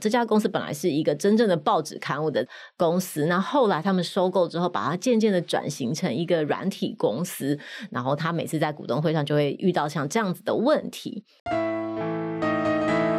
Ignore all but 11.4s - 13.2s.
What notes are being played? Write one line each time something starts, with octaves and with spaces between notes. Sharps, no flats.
F5
A2 E4 E5
E3 A3
A2 D#4 D#5
D#4 D#5
D#5
E3 A3 E4 E5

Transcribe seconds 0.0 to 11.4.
这家公司本来是一个真正的报纸刊物的公司，那后来他们收购之后，把它渐渐的转型成一个软体公司。然后他每次在股东会上就会遇到像这样子的问题。